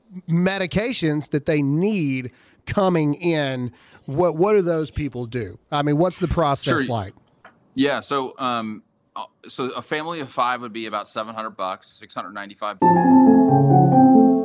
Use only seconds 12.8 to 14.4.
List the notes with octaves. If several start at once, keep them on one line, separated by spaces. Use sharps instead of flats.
F3 A5
G#5
C4
A5
A3 G#5
C#3 G5
F3 F#5
C4 G5
A3